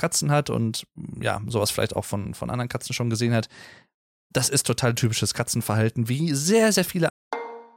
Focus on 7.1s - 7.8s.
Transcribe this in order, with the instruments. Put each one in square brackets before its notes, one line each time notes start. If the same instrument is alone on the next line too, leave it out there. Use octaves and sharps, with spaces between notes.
[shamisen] A#3